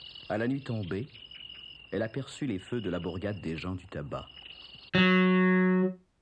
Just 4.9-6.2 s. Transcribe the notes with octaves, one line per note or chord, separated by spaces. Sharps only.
F#3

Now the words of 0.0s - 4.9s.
À la nuit tombée, elle aperçut les feux de la bourgade des gens du tabac.